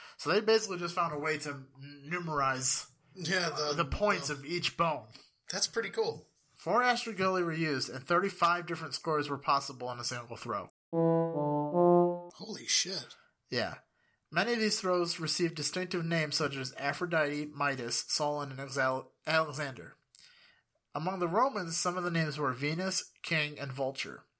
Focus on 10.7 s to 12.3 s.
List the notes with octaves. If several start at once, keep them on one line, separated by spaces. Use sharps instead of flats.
E3
D3
F3